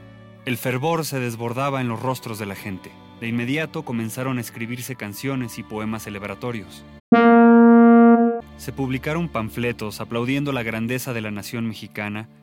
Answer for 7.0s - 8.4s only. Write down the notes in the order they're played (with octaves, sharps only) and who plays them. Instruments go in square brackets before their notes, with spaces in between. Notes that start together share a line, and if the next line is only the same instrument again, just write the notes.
[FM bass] A#3